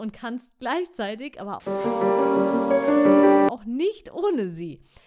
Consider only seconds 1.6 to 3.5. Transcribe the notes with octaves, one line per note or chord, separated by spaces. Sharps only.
G3
A#3
G3
C#4
G3
A#3
C#5
D4
G3
G4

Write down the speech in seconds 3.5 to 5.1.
auch nicht ohne sie.